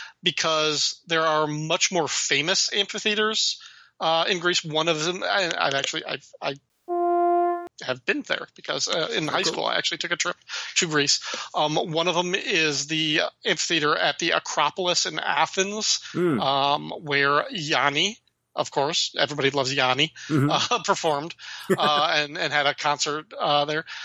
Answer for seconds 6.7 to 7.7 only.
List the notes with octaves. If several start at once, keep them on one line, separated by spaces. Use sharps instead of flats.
F4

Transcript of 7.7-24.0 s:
have been there because uh, in high school I actually took a trip to Greece. Um, one of them is the amphitheater at the Acropolis in Athens, Mm. um, where Yanni, of course, everybody loves Yanni, Mhm. uh, performed uh, and, and had a concert uh, there.